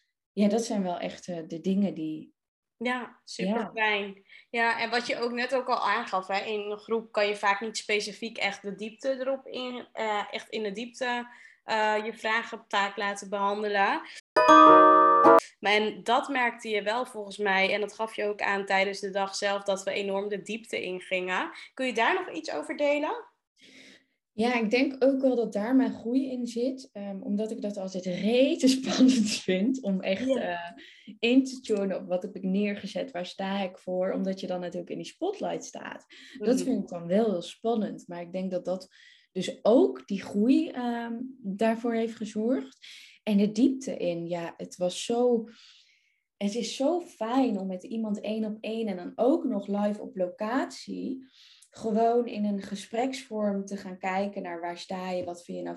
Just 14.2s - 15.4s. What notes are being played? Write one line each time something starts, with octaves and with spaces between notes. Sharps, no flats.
B4 D#5 A6
D#4 D6
F#3 A#4
C#4 E4 A#4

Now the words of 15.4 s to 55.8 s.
Maar en dat merkte je wel volgens mij, en dat gaf je ook aan tijdens de dag zelf, dat we enorm de diepte ingingen. Kun je daar nog iets over delen? Ja, ik denk ook wel dat daar mijn groei in zit. Um, omdat ik dat altijd rete spannend vind. Om echt uh, in te tunen op wat heb ik neergezet, waar sta ik voor. Omdat je dan natuurlijk in die spotlight staat. Dat vind ik dan wel heel spannend. Maar ik denk dat dat dus ook die groei um, daarvoor heeft gezorgd. En de diepte in, ja, het was zo... Het is zo fijn om met iemand één op één en dan ook nog live op locatie gewoon in een gespreksvorm te gaan kijken naar waar sta je, wat vind je nou